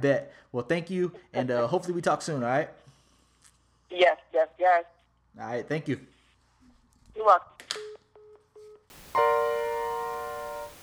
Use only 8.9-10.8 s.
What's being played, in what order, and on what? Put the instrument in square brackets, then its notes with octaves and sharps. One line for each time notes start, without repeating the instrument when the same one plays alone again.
[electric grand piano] A#4 D5 F#5 A#5 C6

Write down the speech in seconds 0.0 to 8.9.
bet. Well, thank you, and uh, hopefully we talk soon. All right. Yes, yes, yes. All right. Thank you. You're welcome.